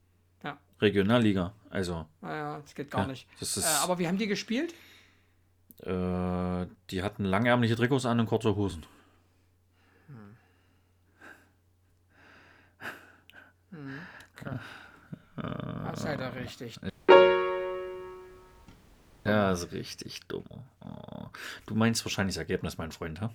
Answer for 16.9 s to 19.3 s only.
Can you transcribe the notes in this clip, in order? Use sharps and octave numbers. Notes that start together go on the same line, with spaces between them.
F#3 A#4 C#5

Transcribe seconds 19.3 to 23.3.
Ja, ist richtig dumm. Oh. Du meinst wahrscheinlich das Ergebnis, mein Freund, ha?